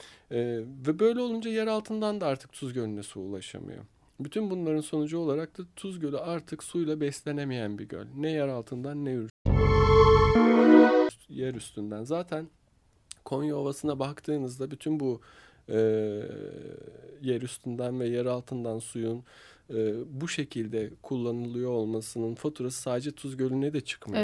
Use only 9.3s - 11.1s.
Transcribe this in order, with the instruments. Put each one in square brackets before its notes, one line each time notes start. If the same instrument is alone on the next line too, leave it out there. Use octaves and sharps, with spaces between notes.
[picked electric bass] F#1 C2 [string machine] A4 C6 C#6
[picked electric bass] A#3 [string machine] D#4 F#4 B4